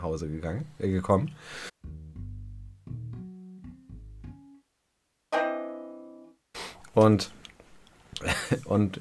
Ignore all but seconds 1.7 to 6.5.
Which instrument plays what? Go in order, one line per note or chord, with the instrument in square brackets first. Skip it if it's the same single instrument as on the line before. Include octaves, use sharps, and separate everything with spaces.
[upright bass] D#2
G1
D#1
F#3
C4
G#1
C#4
[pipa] E3 C4 D4 D#5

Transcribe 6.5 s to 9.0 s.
Und, und